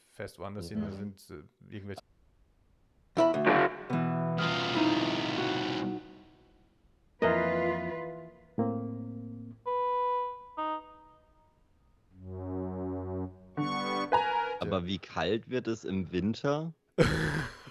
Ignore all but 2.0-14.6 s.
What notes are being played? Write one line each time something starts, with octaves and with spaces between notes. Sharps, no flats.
E2 E4 B5
D2
F#2 C#3
B2 E3
C2 F4 D#6 F6
D#4 E4
F#4
F2 E3 A#3 F4 A#4 B4 D#5
A2 A#3 C4
B4
D#4
F#2
D3 G3 B3 C#6
A#4 B4 G#5 A#5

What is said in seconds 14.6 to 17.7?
Aber wie kalt wird es im Winter?